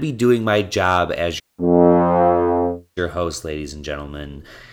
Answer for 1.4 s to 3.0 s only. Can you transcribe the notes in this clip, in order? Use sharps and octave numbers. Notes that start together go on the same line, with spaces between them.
F2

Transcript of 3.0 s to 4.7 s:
your host, ladies and gentlemen,